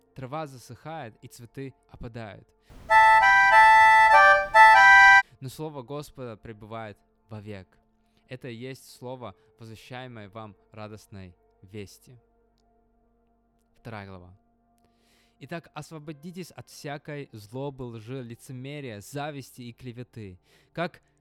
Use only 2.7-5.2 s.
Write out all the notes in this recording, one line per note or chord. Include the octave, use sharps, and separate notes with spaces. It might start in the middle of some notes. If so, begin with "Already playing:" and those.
E5 A5
G5 B5
E5 A5
A5
D5 G5
E5 A5
G5 B5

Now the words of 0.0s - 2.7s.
Трава засыхает, и цветы опадают.